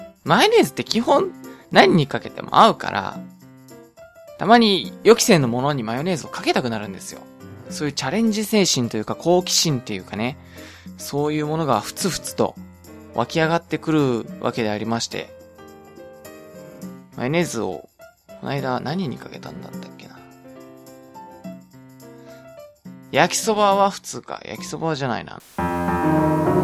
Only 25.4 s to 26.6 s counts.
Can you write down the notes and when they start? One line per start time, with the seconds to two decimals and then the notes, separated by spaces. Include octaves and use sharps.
25.58 F2
25.88 F2
26.02 D#3 D#4
26.18 F2
26.46 C#3 F#3 C#4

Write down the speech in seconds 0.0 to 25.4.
マヨネーズって基本何にかけても合うから、たまに予期せぬものにマヨネーズをかけたくなるんですよ。そういうチャレンジ精神というか好奇心っていうかね、そういうものがふつふつと湧き上がってくるわけでありまして、マヨネーズを、この間何にかけたんだったっけな。焼きそばは普通か。焼きそばじゃないな。